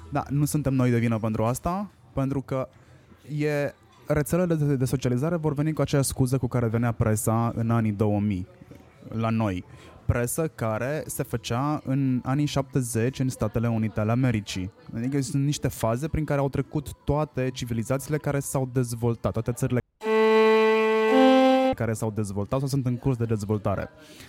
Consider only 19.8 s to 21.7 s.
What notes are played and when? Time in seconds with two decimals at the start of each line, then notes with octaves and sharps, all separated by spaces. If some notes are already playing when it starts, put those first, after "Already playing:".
20.04 A3
21.10 C4